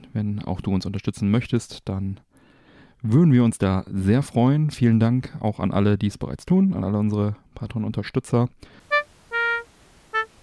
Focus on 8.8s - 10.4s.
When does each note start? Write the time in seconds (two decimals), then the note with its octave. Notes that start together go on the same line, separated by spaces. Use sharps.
8.92 D5
9.33 A#4
10.14 A4